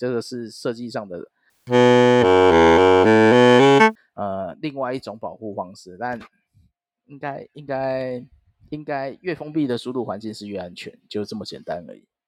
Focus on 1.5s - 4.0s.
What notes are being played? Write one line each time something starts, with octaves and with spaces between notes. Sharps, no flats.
B2
F#2
E2
F#2
A2
B2
C#3
A3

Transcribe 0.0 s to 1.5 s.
这个是设计上的